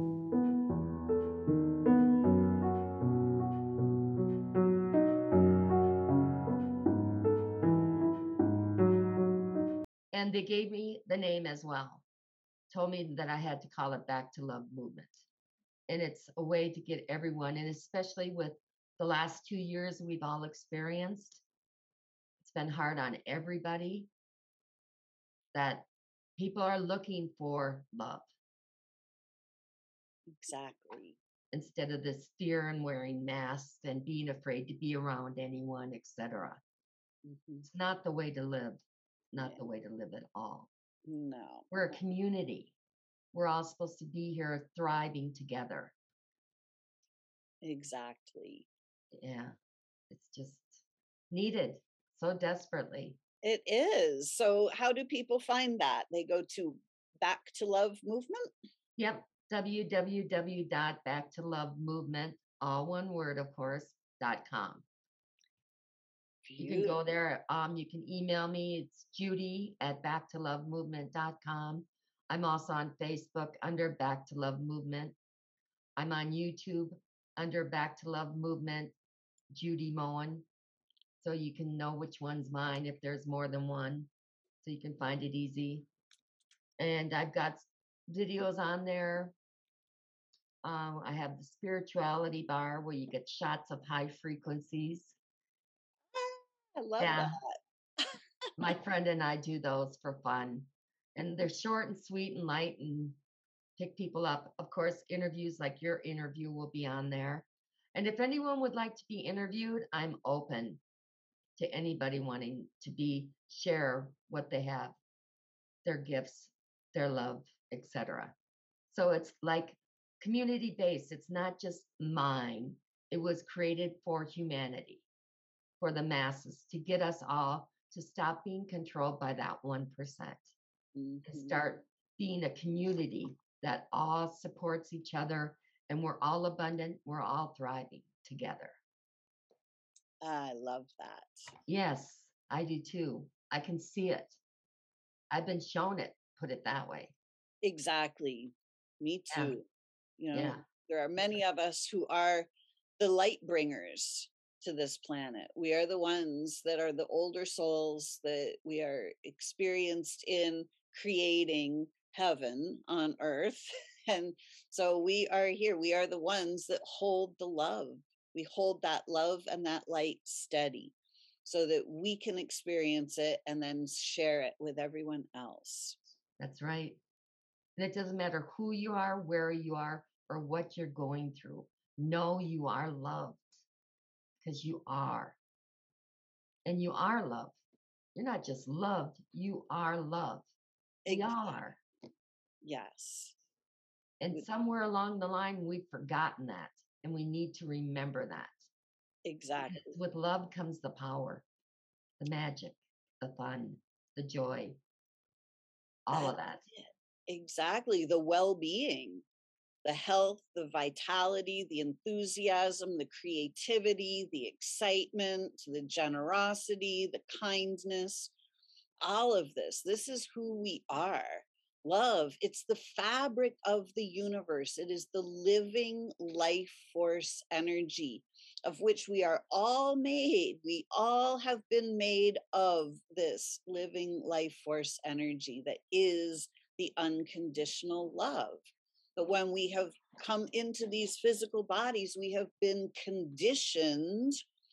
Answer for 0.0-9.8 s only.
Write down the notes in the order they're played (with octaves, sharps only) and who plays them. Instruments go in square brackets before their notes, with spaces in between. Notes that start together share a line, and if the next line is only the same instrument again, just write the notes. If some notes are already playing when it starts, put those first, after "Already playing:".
Already playing: [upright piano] E3
B3
E2
A4
D#3
B3
F#2
F#4
B2
F#4
B2
F#3
F#3
D#4
F#2
F#4
C#3
B3
G#2
A4
E3
E4
G#2
F#3
F#3
D#4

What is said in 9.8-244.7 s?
And they gave me the name as well, told me that I had to call it Back to Love Movement. And it's a way to get everyone, and especially with the last two years we've all experienced, it's been hard on everybody that people are looking for love Exactly. instead of this fear and wearing masks and being afraid to be around anyone, etc. hmm It's not the way to live, not Yeah. the way to live at all. No. We're a community. We're all supposed to be here thriving together. Exactly. Yeah, it's just needed so desperately. It is. So how do people find that? They go to Back to Love Movement? Yep, www.backtolovemovement, all one word, of course, dot com. You can go there. Um, you can email me. It's Judy at backtolovemovement.com. I'm also on Facebook under Back to Love Movement. I'm on YouTube under Back to Love Movement, Judy Moen. So you can know which one's mine if there's more than one. So you can find it easy. And I've got videos on there. Um, I have the spirituality bar where you get shots of high frequencies. I love Yeah. that. my friend and I do those for fun. And they're short and sweet and light and pick people up. Of course, interviews like your interview will be on there. And if anyone would like to be interviewed, I'm open to anybody wanting to be share what they have, their gifts, their love, etc. So it's like community based. It's not just mine. It was created for humanity, for the masses, to get us all to stop being controlled by that 1% and Mhm. start being a community that all supports each other and we're all abundant, we're all thriving together. I love that. Yes, I do too. I can see it. I've been shown it, put it that way. Exactly. Me Yeah. too. You know, Yeah. there are many of us who are the light bringers to this planet. We are the ones that are the older souls that we are experienced in creating heaven on earth. And so we are here. We are the ones that hold the love. We hold that love and that light steady so that we can experience it and then share it with everyone else. That's right. And it doesn't matter who you are, where you are, or what you're going through. Know you are loved because you are. And you are love. You're not just loved, you are love. We are. Yes. And somewhere along the line, we've forgotten that. And we need to remember that. Exactly. Because with love comes the power, the magic, the fun, the joy, all of that. It. Exactly. The well being, the health, the vitality, the enthusiasm, the creativity, the excitement, the generosity, the kindness, all of this. This is who we are. Love, it's the fabric of the universe. It is the living life force energy of which we are all made. We all have been made of this living life force energy that is the unconditional love. But when we have come into these physical bodies, we have been conditioned